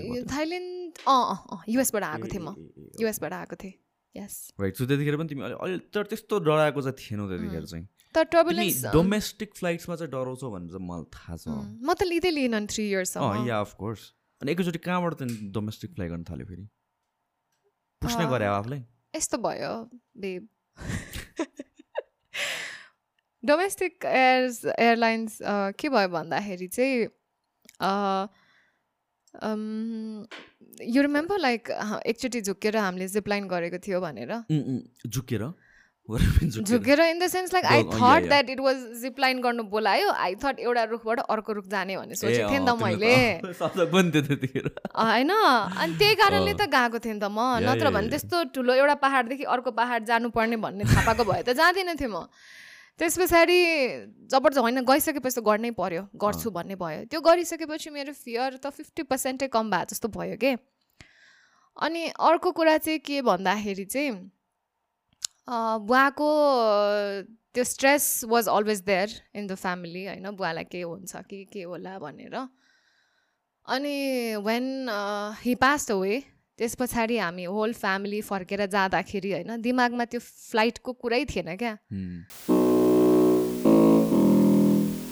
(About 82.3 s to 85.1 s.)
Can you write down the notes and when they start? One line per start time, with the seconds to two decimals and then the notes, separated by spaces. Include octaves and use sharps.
82.49 B1
83.64 A1
84.10 E1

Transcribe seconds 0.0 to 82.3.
थाइल्यान्ड अँ युएसबाट आएको थिएँ म। युएसबाट आएको थिएँ। यस राइट सो त्यतिखेर पनि तिमी अलि अलि तर त्यस्तो डराएको चाहिँ थिएनौ त्यतिखेर चाहिँ। तर टर्बुलेन्स डोमेस्टिक फ्लाइट्समा चाहिँ डराउँछौ भनेर चाहिँ मलाई थाहा छ। म त लिँदै लिएन नि थ्री इयर्ससम्म अँ या अफकोर्स अनि एकैचोटि कहाँबाट त डोमेस्टिक फ्लाइ गर्न थाल्यो फेरि? पुस्नै गरे आफूलाई? यस्तो भयो बेब डोमेस्टिक एयर्स एयरलाइन्स के भयो भन्दाखेरि चाहिँ यु रिमेम्बर लाइक एकचोटि झुकेर हामीले जिपलाइन गरेको थियो भनेर? झुकेर? झुकेर in the sense like I thought. That it was zipline गर्नु बोलायो। आई थट एउटा रुखबाट अर्को रुख जाने भन्ने सोचेको थिएँ नि त मैले। होइन? अनि त्यही कारणले त गएको थिएँ नि त म। नत्र भने। त्यस्तो ठुलो एउटा पाहाडदेखि अर्को पाहाड जानुपर्ने भन्ने थाहा पाएको भए त जाँदैन थिएँ म। त्यस पछाडि जबरजस्त होइन गइसकेपछि त गर्नै पर्यो। गर्छु भन्ने भयो। त्यो गरिसकेपछि मेरो फियर त फिफ्टी पर्सेन्टै कम भए जस्तो भयो के। अनि अर्को कुरा चाहिँ के भन्दाखेरि चाहिँ बुवाको त्यो stress was always there in the family होइन? बुवालाई के हुन्छ कि के होला भनेर। अनि वेन हि पास्ट अवे त्यस पछाडि हामी होल फ्यामिली फर्केर जाँदाखेरि होइन? दिमागमा त्यो फ्लाइटको कुरै थिएन क्या।